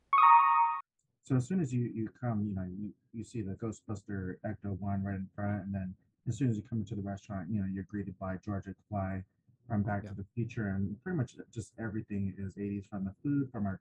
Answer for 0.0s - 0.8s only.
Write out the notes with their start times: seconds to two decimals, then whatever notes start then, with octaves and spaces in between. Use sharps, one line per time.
0.13 C#6
0.18 D#6
0.23 A#5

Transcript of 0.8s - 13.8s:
So as soon as you you come, you know, you, you see the Ghostbuster Ecto one right in front, and then as soon as you come into the restaurant, you know, you're greeted by George McFly, from Back yeah. to the Future, and pretty much just everything is 80s from the food, from our